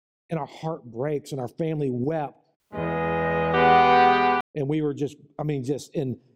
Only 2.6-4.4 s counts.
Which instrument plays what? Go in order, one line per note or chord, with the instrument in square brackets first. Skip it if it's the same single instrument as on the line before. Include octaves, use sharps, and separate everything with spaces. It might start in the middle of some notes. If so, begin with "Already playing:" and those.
[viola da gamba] E2 D#5 [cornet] G#3
[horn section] G#3 B3 G4 [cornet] F#5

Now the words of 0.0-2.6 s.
And our heart breaks and our family wept.